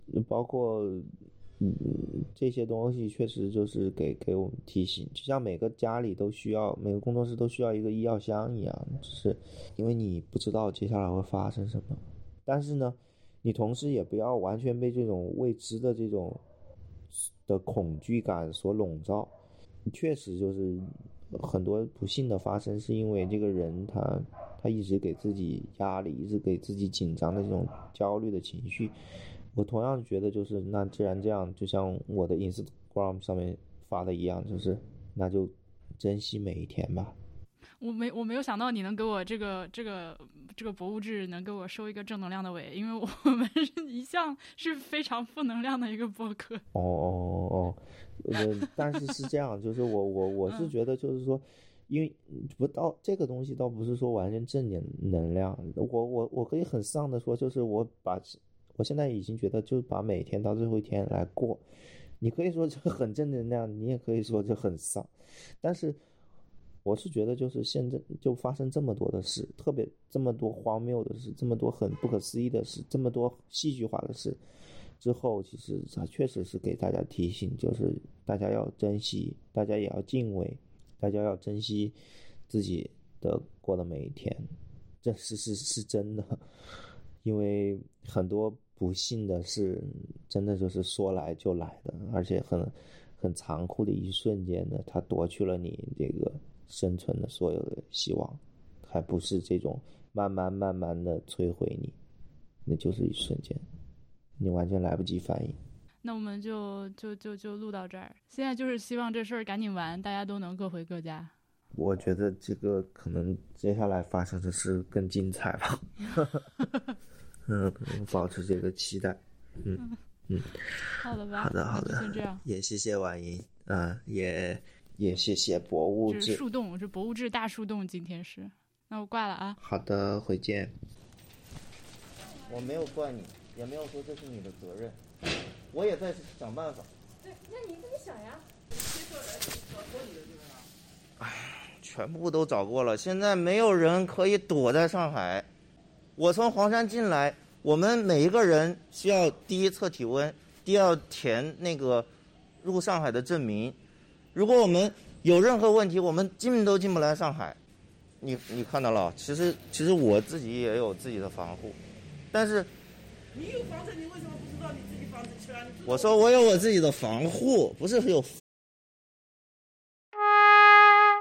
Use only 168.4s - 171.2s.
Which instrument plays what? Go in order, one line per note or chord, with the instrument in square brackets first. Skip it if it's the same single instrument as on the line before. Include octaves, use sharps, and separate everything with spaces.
[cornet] G#4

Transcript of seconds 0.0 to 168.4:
包括嗯这些东西确实就是给给我们提醒，就像每个家里都需要，每个工作室都需要一个医药箱一样，就是因为你不知道接下来会发生什么，但是呢，你同时也不要完全被这种未知的这种的恐惧感所笼罩。确实就是很多不幸的发生，是因为这个人他他一直给自己压力，一直给自己紧张的这种焦虑的情绪。我同样觉得，就是那既然这样，就像我的 Instagram 上面发的一样，就是 那就珍惜每一天吧。我没我没有想到你能给我这个这个这个博物志能给我收一个正能量的尾，因为我们一向是非常负能量的一个博客。哦哦哦，呃，但是是这样，就是我我我是觉得就是说，因为不到这个东西倒不是说完全正点能量，我我我可以很丧的说，就是我把我现在已经觉得就是把每天到最后一天来过，你可以说这很正能量，你也可以说这很丧，但是。我是觉得，就是现在就发生这么多的事，特别这么多荒谬的事，这么多很不可思议的事，这么多戏剧化的事，之后其实它确实是给大家提醒，就是大家要珍惜，大家也要敬畏，大家要珍惜自己的过的每一天，这是是是真的，因为很多不幸的是，真的就是说来就来的，而且很很残酷的一瞬间呢，它夺去了你这个。生存的所有的希望，还不是这种慢慢慢慢的摧毁你，那就是一瞬间，你完全来不及反应。那我们就就就就录到这儿。现在就是希望这事儿赶紧完，大家都能各回各家。我觉得这个可能接下来发生的事更精彩吧。嗯，保持这个期待。嗯嗯，好的吧。好的好的，先这样。也谢谢婉莹，嗯也。也谢谢博物志树洞，这博物志大树洞。今天是，那我挂了啊。好的，回见。我没有怪你，也没有说这是你的责任，我也在想办法。对，那你自己想呀。哎，全部都找过了，现在没有人可以躲在上海。我从黄山进来，我们每一个人需要第一测体温，第二填那个入上海的证明。如果我们有任何问题，我们进都进不来上海。你你看到了，其实其实我自己也有自己的防护，但是你有房子，你为什么不知道你自己房子去了？我说我有我自己的防护，不是有